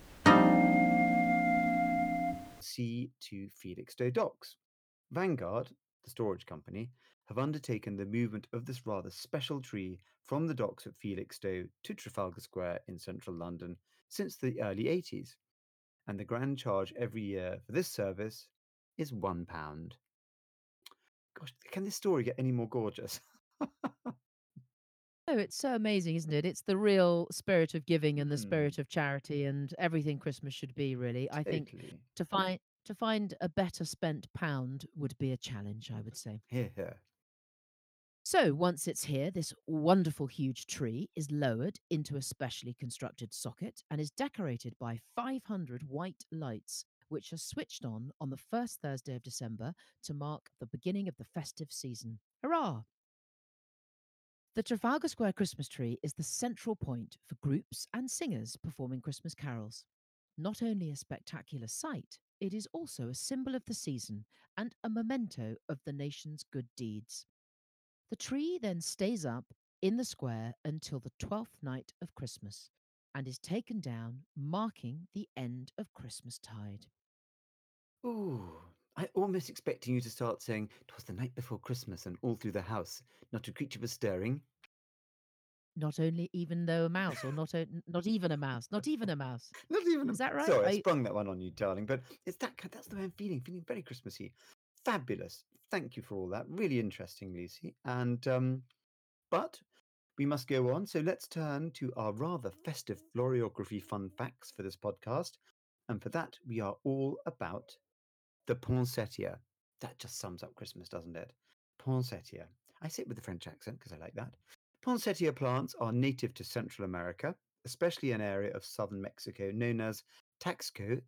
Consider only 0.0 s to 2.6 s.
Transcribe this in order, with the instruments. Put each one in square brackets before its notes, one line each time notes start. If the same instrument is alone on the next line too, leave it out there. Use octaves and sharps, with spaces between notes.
[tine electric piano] F3 C4 D4 [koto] G3 D#4 [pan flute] A#3 [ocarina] F5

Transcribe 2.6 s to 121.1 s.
sea to Felixstowe docks. Vanguard, the storage company, have undertaken the movement of this rather special tree from the docks at Felixstowe to Trafalgar Square in central London since the early 80s. And the grand charge every year for this service is £1. Gosh, can this story get any more gorgeous? Oh, it's so amazing, isn't it? It's the real spirit of giving and the Mm. spirit of charity and everything Christmas should be, really. I think to find to find a better spent pound would be a challenge, I would say. Here, here. So once it's here, this wonderful huge tree is lowered into a specially constructed socket and is decorated by 500 white lights, which are switched on on the first Thursday of December to mark the beginning of the festive season. Hurrah! The Trafalgar Square Christmas tree is the central point for groups and singers performing Christmas carols. Not only a spectacular sight, it is also a symbol of the season and a memento of the nation's good deeds. The tree then stays up in the square until the 12th night of Christmas and is taken down, marking the end of Christmas tide. Ooh, I almost expecting you to start saying, "'Twas the night before Christmas, and all through the house not a creature was stirring." Not only even though a mouse, or not o- not even a mouse, not even a mouse. Not even a Is that right? Sorry, I sprung that one on you, darling, but it's that that's the way I'm feeling, feeling very Christmassy. Fabulous. Thank you for all that. Really interesting, Lucy. And, um, but we must go on, so let's turn to our rather festive floriography fun facts for this podcast. And for that, we are all about the poinsettia. That just sums up Christmas, doesn't it? Poinsettia. I say it with a French accent because I like that. Poinsettia plants are native to Central America, especially an area of southern Mexico known as Taxco